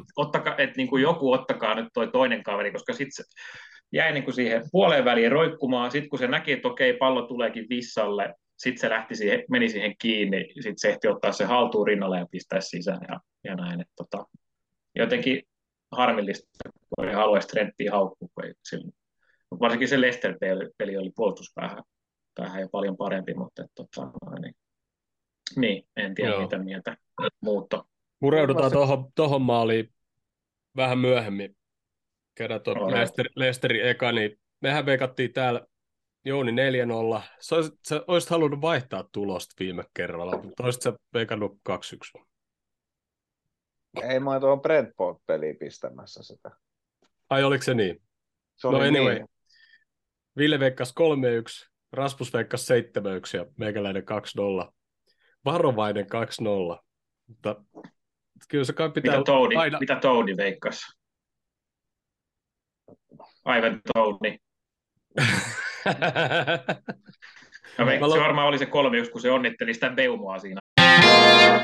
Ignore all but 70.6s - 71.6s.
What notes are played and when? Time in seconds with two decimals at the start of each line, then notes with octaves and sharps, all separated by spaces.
70.78 F3 C4
71.02 B2 G#3 A#3 F4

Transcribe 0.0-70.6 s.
ottaka, että niin kuin joku ottakaa nyt toi toinen kaveri, koska sitten jäi niin kuin siihen puoleen väliin roikkumaan. Sitten kun se näki, että okei, pallo tuleekin vissalle, sitten se lähti siihen, meni siihen kiinni, sitten se ehti ottaa se haltuun rinnalle ja pistää sisään ja, ja näin. Että tota, jotenkin harmillista, kun ei haluaisi Trenttiä haukkua, varsinkin se Leicester-peli oli puolustuspäähän päähän jo paljon parempi, mutta että, tota, niin, niin, en tiedä Joo. mitä mieltä muutto. Pureudutaan tuohon maaliin vähän myöhemmin kerran tuon Leicester, Leicesterin eka, niin mehän veikattiin täällä Jouni 4-0. Sä olisit, sä olisit halunnut vaihtaa tulosta viime kerralla, mutta olisit sä veikannut 2-1. Ei mä tuohon Brentford-peliin pistämässä sitä. Ai oliko se niin? Se no anyway. Niin. Ville veikkasi 3-1, Rasmus veikkasi 7-1 ja meikäläinen 2-0. Varovainen 2-0. Mutta kyllä se kai pitää Mitä Toudi, aina... mitä Toudi veikkasi? Aivan Toudi. No, Mä se lo- varmaan oli se kolme, just kun se onnitteli sitä Beumoa siinä